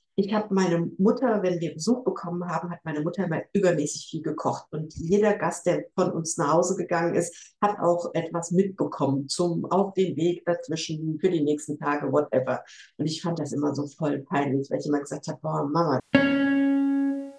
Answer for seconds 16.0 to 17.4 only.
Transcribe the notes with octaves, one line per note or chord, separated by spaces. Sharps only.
C#4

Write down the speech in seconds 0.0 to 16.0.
ich habe meine Mutter, wenn wir Besuch bekommen haben, hat meine Mutter immer übermäßig viel gekocht. Und jeder Gast, der von uns nach Hause gegangen ist, hat auch etwas mitbekommen zum auf den Weg dazwischen für die nächsten Tage, whatever. Und ich fand das immer so voll peinlich, weil ich immer gesagt habe, boah, Mama,